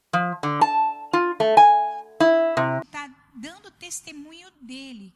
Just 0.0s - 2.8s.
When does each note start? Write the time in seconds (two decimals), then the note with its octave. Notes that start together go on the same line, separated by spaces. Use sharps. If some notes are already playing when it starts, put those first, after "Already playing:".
0.13 F3
0.43 D3
0.61 A5
1.13 F4
1.40 A3
1.57 G#5
2.20 E4
2.57 C3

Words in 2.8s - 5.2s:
está dando testemunho dele,